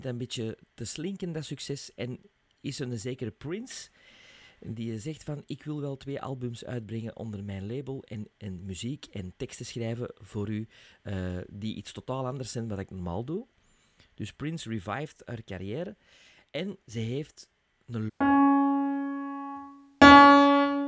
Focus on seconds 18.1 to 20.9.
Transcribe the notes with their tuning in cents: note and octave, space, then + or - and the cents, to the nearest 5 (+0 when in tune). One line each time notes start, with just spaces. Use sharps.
C#4 +5
C#4 +30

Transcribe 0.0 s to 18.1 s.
dat een beetje te slinken, dat succes. En is er een zekere Prince die zegt van ik wil wel twee albums uitbrengen onder mijn label en, en muziek en teksten schrijven voor u eh, die iets totaal anders zijn dan wat ik normaal doe. Dus Prince revived haar carrière en ze heeft een